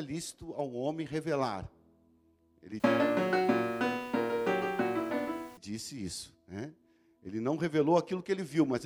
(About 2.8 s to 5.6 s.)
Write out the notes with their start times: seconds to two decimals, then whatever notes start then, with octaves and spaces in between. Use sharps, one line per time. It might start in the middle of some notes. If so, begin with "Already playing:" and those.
2.84 A#2 C#4
3.00 D4
3.17 F#3
3.33 F#4
3.49 A#2
3.81 B3
4.13 A#2 A#4
4.30 A#4
4.46 F#3 G4
4.62 G4
4.79 A#2 F#4
4.95 E4
5.11 B3 D4
5.27 E4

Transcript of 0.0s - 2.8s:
lícito ao homem revelar. Ele